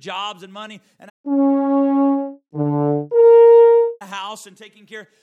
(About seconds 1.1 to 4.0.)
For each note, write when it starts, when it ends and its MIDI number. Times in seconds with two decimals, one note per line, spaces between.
1.27 2.31 61
2.55 2.99 50
3.13 3.86 70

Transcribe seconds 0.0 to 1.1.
jobs and money and